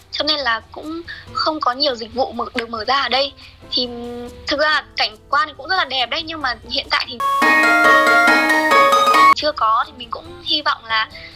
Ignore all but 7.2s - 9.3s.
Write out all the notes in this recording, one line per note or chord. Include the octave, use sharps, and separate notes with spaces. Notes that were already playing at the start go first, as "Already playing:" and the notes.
Already playing: C#5
D#4 G#5
F5
C#5 D#5
F5
D#4 G#5
A#5
C#5 D#6
D#6
D#6
D#4 C#6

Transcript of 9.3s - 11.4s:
chưa có. Thì mình cũng hy vọng là